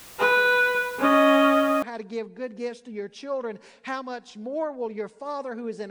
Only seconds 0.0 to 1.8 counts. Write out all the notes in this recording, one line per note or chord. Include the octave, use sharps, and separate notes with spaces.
B4
C#4 D#5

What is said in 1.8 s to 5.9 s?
how to give good gifts to your children, how much more will your Father who is in